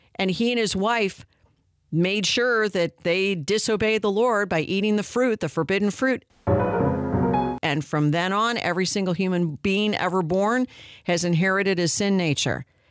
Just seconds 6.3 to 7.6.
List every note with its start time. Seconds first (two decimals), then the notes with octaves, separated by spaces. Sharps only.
6.47 A#1 G#2 F#3 C#5
6.60 B4
6.73 A#4
6.80 F2 C#3 G#3
6.85 B4
7.12 C#2 B2 F#3
7.23 A#4
7.34 G#5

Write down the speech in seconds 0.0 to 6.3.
and he and his wife made sure that they disobeyed the Lord by eating the fruit, the forbidden fruit.